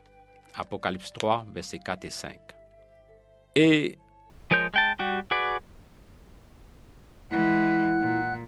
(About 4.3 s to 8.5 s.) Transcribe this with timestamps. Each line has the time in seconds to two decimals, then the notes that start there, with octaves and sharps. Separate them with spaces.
4.51 F3 G#3 A#4 C#5 G6
4.74 G#3 G5 A5
4.99 G3 F#4 G4
5.31 F#4 G#4 B4 D5
7.31 E3 G#3 E4 F#5 F#6
8.01 A#2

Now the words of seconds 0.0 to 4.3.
Apocalypse 3, versets 4 et 5. Et